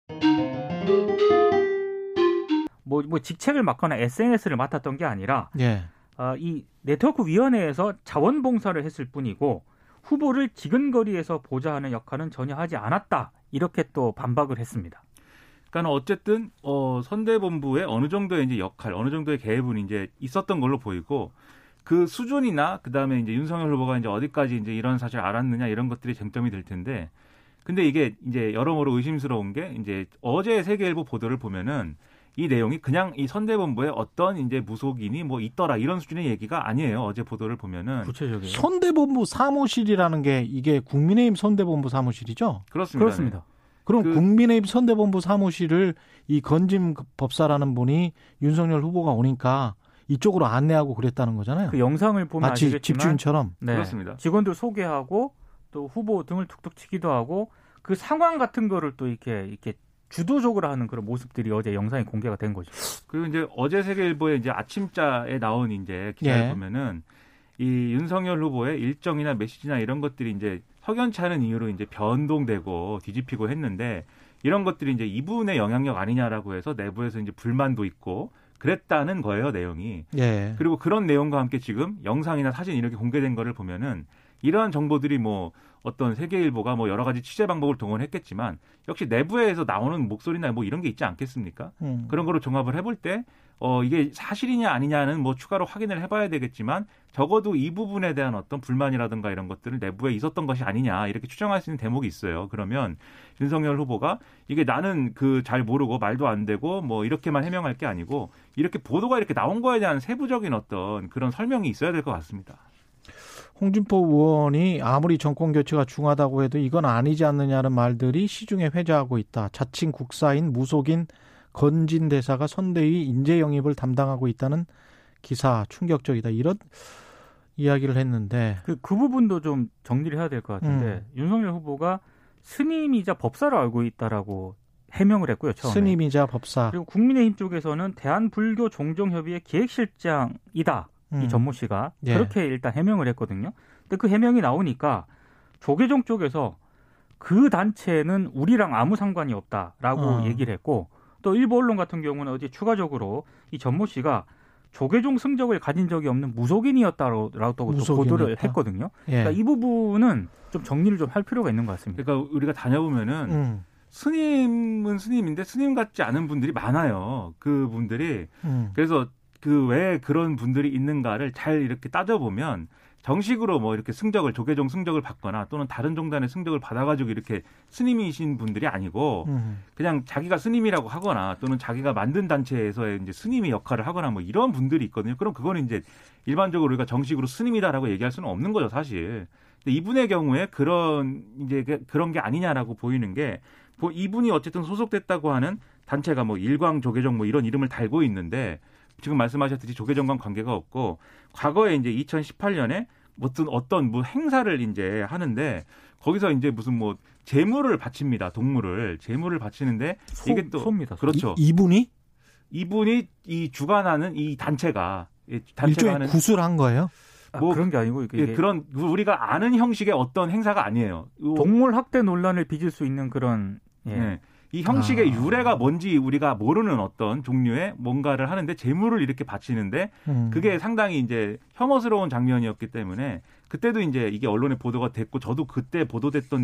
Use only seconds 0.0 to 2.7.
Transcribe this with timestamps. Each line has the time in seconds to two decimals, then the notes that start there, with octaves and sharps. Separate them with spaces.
0.09 D#3
0.21 D3 D#4
0.38 C3
0.53 D3
0.70 F3
0.81 G3
0.86 G#3 G4
1.08 G4
1.19 G#4
1.30 F4
1.52 G4
2.16 F4 G4
2.49 D#4